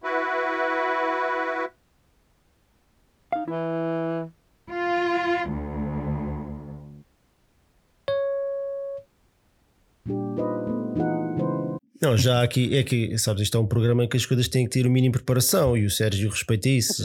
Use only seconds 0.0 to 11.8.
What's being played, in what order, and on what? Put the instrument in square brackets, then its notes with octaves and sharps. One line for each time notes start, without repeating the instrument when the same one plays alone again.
[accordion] E4 F#4 B4
[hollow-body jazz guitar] D#4 F5
[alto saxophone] E3 [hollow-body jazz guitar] E4
[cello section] F4
D2
[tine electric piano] C#5
[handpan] A#2 G3 D4 G4
D#4 F4 B4 C5 D#5
A3 B3
E3 D#4 F4 G#4 F#5
C#3 E3 G#3 E4 B4 C5